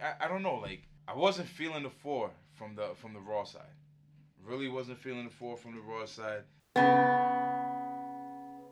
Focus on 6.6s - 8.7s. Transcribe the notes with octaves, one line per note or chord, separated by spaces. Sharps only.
C#3 B3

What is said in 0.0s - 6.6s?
I I don't know, like I wasn't feeling the four from the from the Raw side. Really wasn't feeling the four from the Raw side.